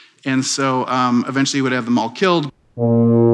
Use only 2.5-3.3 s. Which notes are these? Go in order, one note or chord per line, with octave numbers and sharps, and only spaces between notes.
A#2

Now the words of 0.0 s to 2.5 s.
And so um, eventually he would have them all killed.